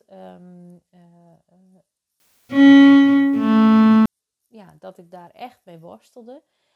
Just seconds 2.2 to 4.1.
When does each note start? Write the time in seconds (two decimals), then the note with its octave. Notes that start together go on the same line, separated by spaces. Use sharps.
2.52 C#4
3.38 A3